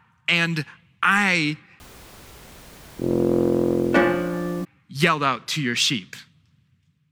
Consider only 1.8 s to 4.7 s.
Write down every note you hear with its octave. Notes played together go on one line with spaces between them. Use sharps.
F1
F3 C#4 D4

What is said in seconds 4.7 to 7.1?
yelled out to your sheep.